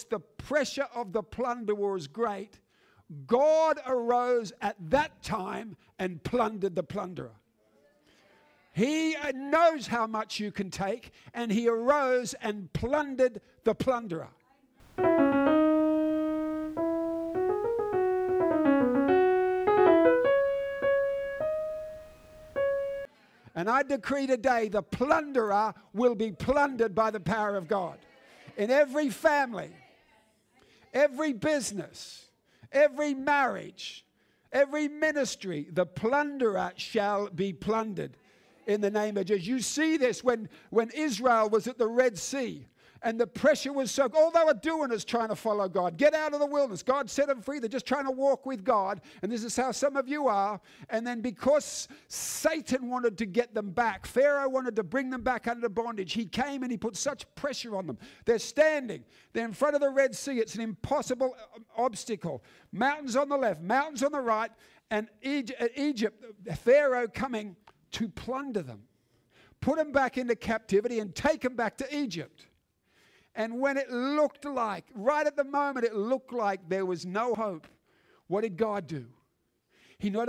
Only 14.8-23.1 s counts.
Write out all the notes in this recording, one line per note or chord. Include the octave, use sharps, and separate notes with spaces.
F#4
E4
C#4
C#4
D#4
E4
F#4
G#4
A#4
G#4
F#4
F#4
E4
D#4
C#4
B3
C#4
F#4
G#4
F#4
E4
B4
C#5
C#5
D#5
C#5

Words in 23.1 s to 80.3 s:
And I decree today the plunderer will be plundered by the power of God. In every family, every business, every marriage, every ministry, the plunderer shall be plundered in the name of Jesus. You see this when, when Israel was at the Red Sea and the pressure was so, all they were doing is trying to follow God. Get out of the wilderness. God set them free. They're just trying to walk with God. And this is how some of you are. And then because Satan wanted to get them back, Pharaoh wanted to bring them back under bondage, he came and he put such pressure on them. They're standing. They're in front of the Red Sea. It's an impossible uh, obstacle. Mountains on the left, mountains on the right. And Egypt, Pharaoh coming to plunder them, put them back into captivity, and take them back to Egypt. And when it looked like, right at the moment, it looked like there was no hope, what did God do? He not